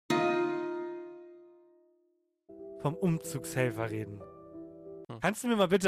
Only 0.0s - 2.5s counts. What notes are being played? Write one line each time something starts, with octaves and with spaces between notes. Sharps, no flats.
D#4 F4 D#5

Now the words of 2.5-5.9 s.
vom Umzugshelfer reden. Hm. Kannst du mir mal bitte